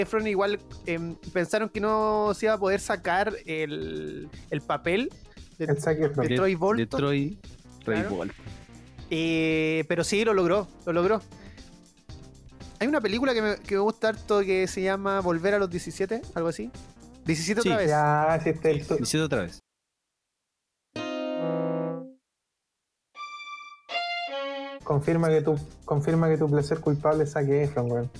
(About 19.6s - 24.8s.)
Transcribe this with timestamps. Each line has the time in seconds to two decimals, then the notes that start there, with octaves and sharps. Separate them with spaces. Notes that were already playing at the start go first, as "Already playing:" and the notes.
20.96 C4 D#4 F4
21.37 E3
23.17 D6
23.90 F5
24.30 C#4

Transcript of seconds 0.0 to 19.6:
Efron igual em, pensaron que no se iba a poder sacar el, el papel de, El Zac Efron. de Troy Bolton. De Troy Ray Claro. Bolton. Eh, pero sí, lo logró, lo logró. Hay una película que me, que me gusta harto que se llama Volver a los 17, algo así. 17 Sí, otra vez. Ya, si este, tu- Visita otra vez.